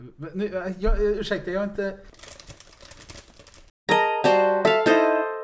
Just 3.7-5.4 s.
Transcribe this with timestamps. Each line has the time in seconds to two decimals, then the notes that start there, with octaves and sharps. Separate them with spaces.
3.89 G#4 A#4 D#5 A5 A#5
4.24 G3 F#4 C5 D5 A5
4.65 A4 E5 F5
4.86 D#4 E4 A4 C5 D#5